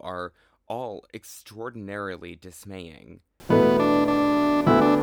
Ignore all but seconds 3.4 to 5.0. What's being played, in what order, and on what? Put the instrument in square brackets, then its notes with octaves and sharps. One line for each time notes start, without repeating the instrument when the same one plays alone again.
[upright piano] E2 B2 A3 E4 B4 [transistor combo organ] B3
[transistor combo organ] D4
D4
[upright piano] D2 D3 B3 [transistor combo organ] E4
[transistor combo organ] D4